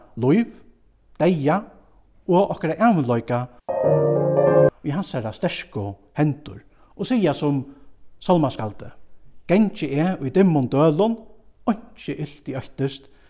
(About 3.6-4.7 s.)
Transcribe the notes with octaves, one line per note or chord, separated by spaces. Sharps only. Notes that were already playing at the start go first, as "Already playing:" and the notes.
C5 D#5
D3 F3 A#4 D5
G#4 C5
D5
D3 F3 G#4 C5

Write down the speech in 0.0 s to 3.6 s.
loiv, deia og okkara evenløyka